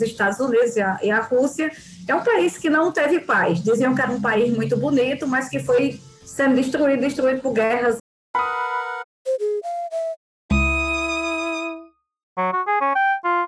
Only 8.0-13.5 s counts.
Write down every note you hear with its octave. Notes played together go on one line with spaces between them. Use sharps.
A#4 B4 F#5 B5 D#6
C5
G#4
F5
E5
C#2 E4 D#6
F#3
F#4
G#4
C#4
G5
F4